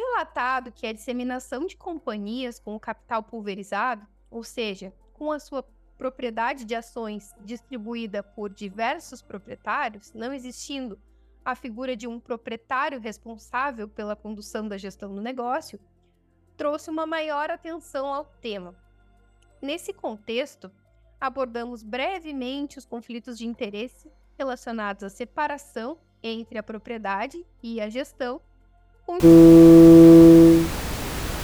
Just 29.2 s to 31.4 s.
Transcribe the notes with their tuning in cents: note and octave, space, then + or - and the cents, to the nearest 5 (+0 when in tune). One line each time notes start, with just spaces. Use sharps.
E3 +5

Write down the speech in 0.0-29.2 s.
relatado que a disseminação de companhias com o capital pulverizado ou seja, com a sua propriedade de ações distribuída por diversos proprietários, não existindo a figura de um proprietário responsável pela condução da gestão do negócio, trouxe uma maior atenção ao tema. Nesse contexto, abordamos brevemente os conflitos de interesse relacionados à separação entre a propriedade e a gestão, com